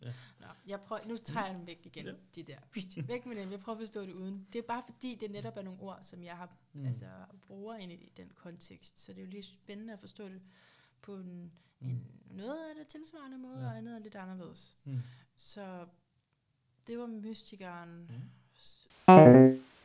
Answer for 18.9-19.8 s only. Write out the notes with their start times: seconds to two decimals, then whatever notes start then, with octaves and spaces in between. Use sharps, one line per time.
19.08 F#3
19.17 D#3
19.25 B2
19.34 C3